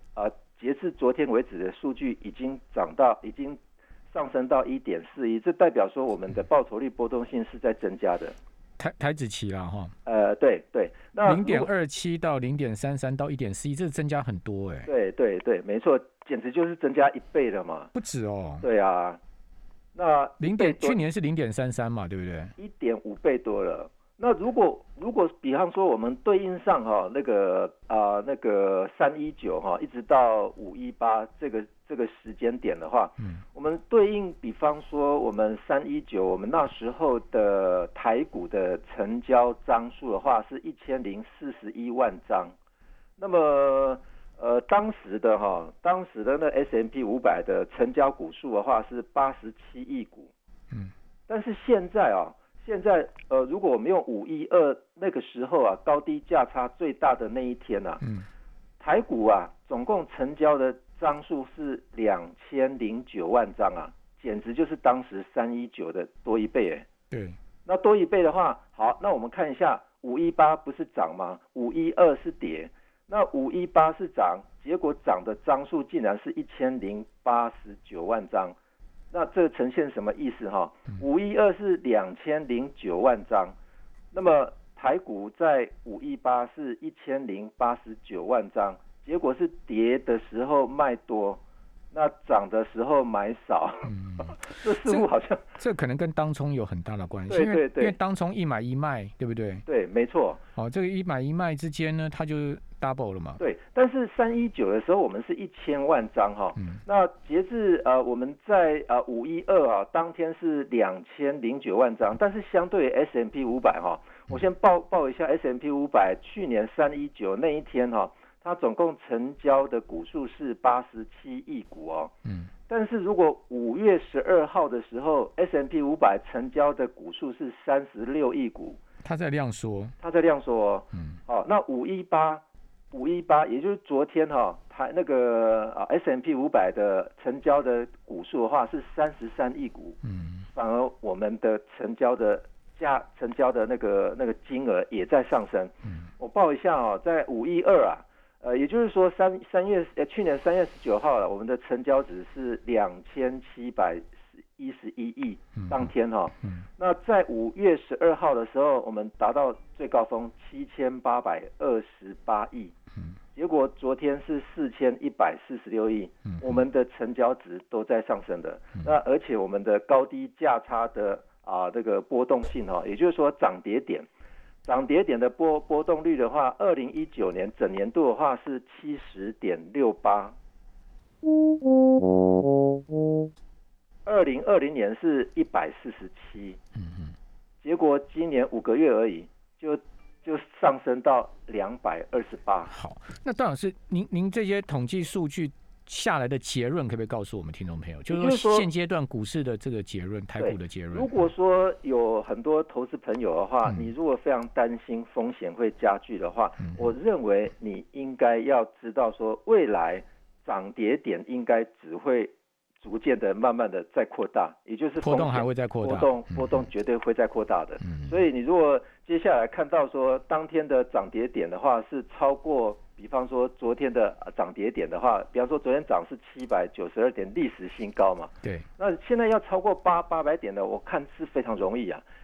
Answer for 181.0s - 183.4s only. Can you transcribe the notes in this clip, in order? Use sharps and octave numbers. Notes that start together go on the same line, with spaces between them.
D#4
C4
F#2
C#3
D#3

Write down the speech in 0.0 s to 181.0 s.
啊、呃截至昨天为止的数据已经涨到，已经上升到一点四一，这代表说我们的报酬率波动性是在增加的。台台子期了哈，呃，对对，那零点二七到零点三三到一点四一，这增加很多哎、对对对，没错，简直就是增加一倍了嘛。不止哦，对啊，那零点去年是零点三三嘛，对不对？一点五倍多了。那如果如果比方说我们对应上哈、那个啊、那个三一九哈一直到五一八这个这个时间点的话，嗯我们对应比方说我们三一九我们那时候的台股的成交张数的话是一千零四十一万张，那么 呃当时的哈、当时的那 S M P 五百的成交股数的话是八十七亿股，嗯但是现在啊，现在呃，如果我们用五一二那个时候啊，高低价差最大的那一天啊，嗯台股啊，总共成交的张数是两千零九万张啊，简直就是当时三一九的多一倍哎。对，那多一倍的话，好，那我们看一下五一八不是涨吗？五一二是跌，那五一八是涨，结果涨的张数竟然是一千零八十九万张，那这呈现什么意思哈？五一二是两千零九万张，那么台股在五一八是一千零八十九万张，结果是跌的时候卖多，那涨的时候买少，嗯，这似乎好像这可能跟当冲有很大的关系，因为对对对因为当冲一买一卖，对不对？对，没错。好，这个一买一卖之间呢，它就 double 了嘛。对，但是三一九的时候，我们是一千万张哈、嗯那截至呃我们在呃五一二啊当天是两千零九万张，但是相对 S M P 五百哈，我先报报一下 S M P 五百去年三一九那一天哈、它总共成交的股数是八十七亿股哦。嗯。但是如果五月十二号的时候，S M P 五百成交的股数是三十六亿股，它在量缩，它在量缩哦。嗯。好，那五一八 五一八，也就是昨天哈，它那个啊 S M P 五百的成交的股数的话是三十三亿股，嗯，反而我们的成交的 价成交的那个那个金额也在上升。嗯，我报一下哦，在五一二啊，呃，也就是说三三月呃去年三月十九号了，我们的成交值是两千七百一十一亿，当天哈、嗯。那在五月十二号的时候，我们达到最高峰七千八百二十八亿，嗯，结果昨天是四千一百四十六亿，嗯我们的成交值都在上升的，那而且我们的高低价差的啊这个波动性哈、也就是说涨跌点。涨跌点的波波动率的话，二零一九年整年度的话是七十点六八，